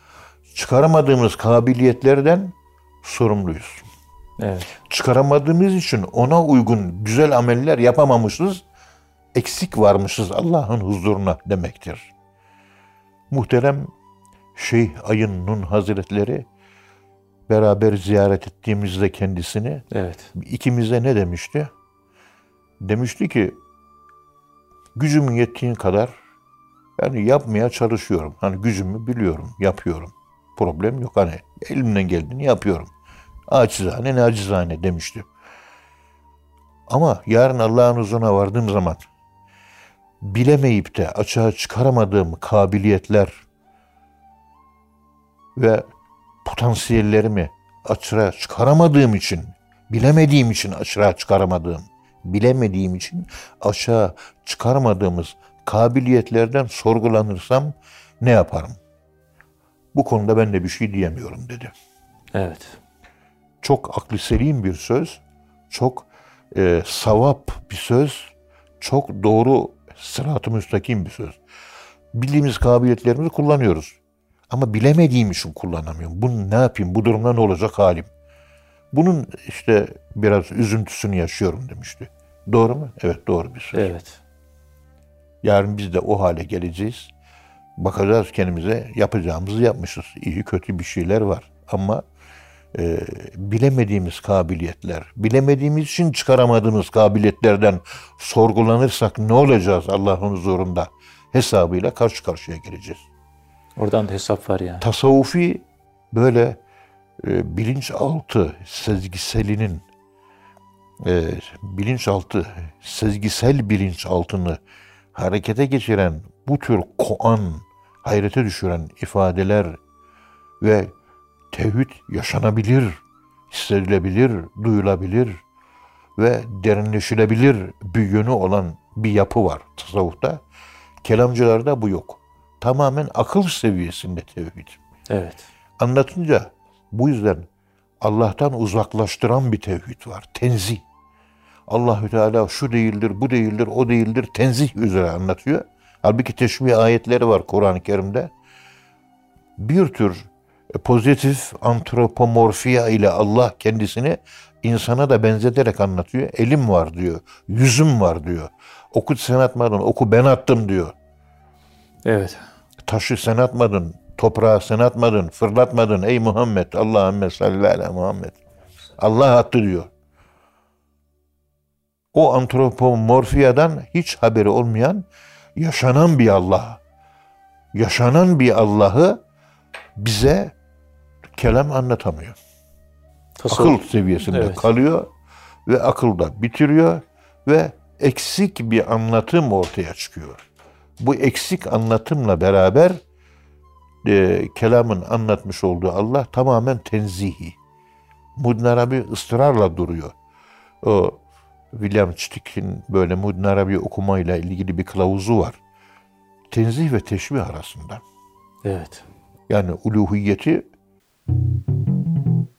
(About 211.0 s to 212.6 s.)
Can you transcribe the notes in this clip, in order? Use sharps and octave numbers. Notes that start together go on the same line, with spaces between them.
F#2 B2
G#2 C#3
C#3 F#3
E3
C#3
B2 E3